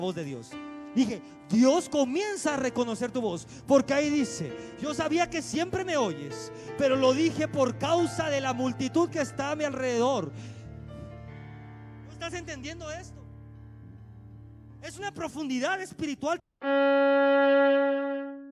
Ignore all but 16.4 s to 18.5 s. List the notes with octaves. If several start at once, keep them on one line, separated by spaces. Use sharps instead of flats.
C#4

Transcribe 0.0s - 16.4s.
voz de Dios. Dije, Dios comienza a reconocer tu voz. Porque ahí dice, yo sabía que siempre me oyes, pero lo dije por causa de la multitud que está a mi alrededor. ¿No estás entendiendo esto? Es una profundidad espiritual